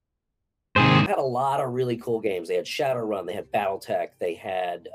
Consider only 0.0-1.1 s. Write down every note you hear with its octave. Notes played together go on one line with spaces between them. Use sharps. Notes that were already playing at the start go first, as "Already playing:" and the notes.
G#2 C3 D#3 G#4 C5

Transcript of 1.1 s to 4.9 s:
had a lot of really cool games. They had Shadowrun, they had Battletech, they had